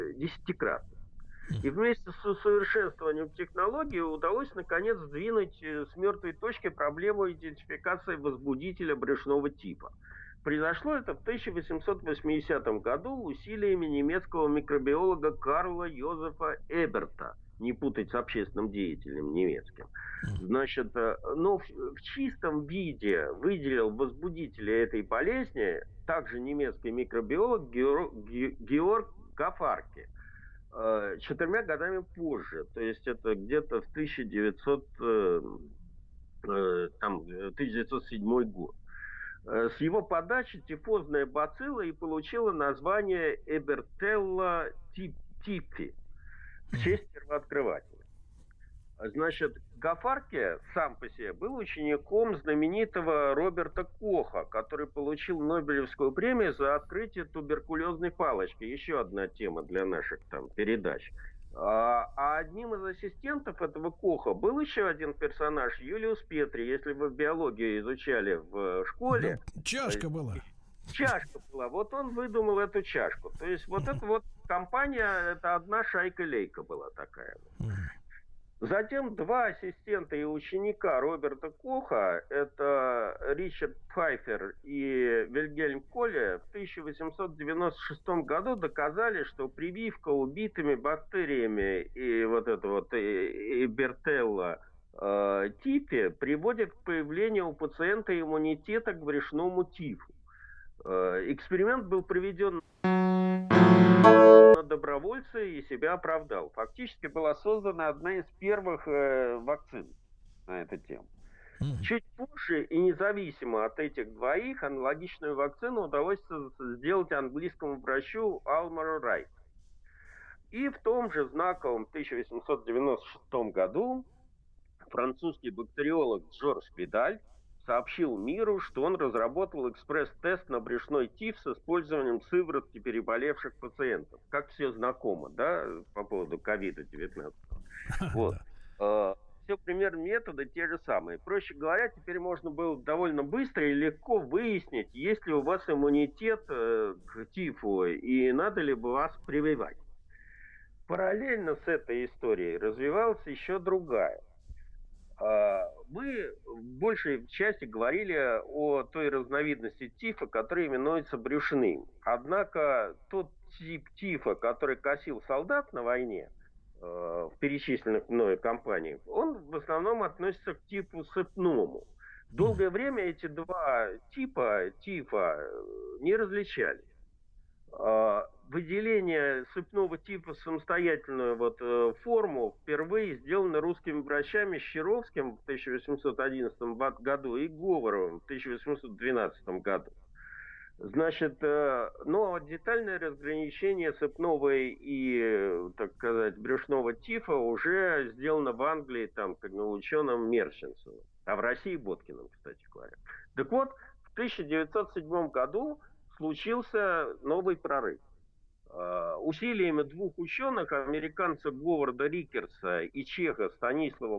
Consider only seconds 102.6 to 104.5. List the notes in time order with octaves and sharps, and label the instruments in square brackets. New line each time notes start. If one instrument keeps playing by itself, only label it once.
[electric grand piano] F#3
A2 F3 F#3
[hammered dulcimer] A3 C#5 [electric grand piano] E4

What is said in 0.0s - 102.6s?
десятикратно. И вместе с усовершенствованием технологии удалось наконец сдвинуть э, с мертвой точки проблему идентификации возбудителя брюшного типа. Произошло это в 1880 году усилиями немецкого микробиолога Карла Йозефа Эберта, не путать с общественным деятелем немецким. Значит, э, но в, в чистом виде выделил возбудителя этой болезни также немецкий микробиолог Георг Гафарки– Э, четырьмя годами позже, то есть это где-то в 1900, э, э, там, 1907 год. С его подачи тифозная бацилла и получила название Эбертелла типи в честь первооткрывателя. Значит, Гафарке сам по себе был учеником знаменитого Роберта Коха, который получил Нобелевскую премию за открытие туберкулезной палочки. Еще одна тема для наших там передач. А, а одним из ассистентов этого Коха был еще один персонаж, Юлиус Петри. Если вы биологию изучали в школе... Да, чашка была. Чашка была. Вот он выдумал эту чашку. То есть вот эта вот компания, это одна шайка-лейка была такая. Затем два ассистента и ученика Роберта Коха, это Ричард Пфайфер и Вильгельм Коле, в 1896 году доказали, что прививка убитыми бактериями и вот это вот и, и Бертелла э, типе приводит к появлению у пациента иммунитета к брюшному тифу. Э, эксперимент был проведен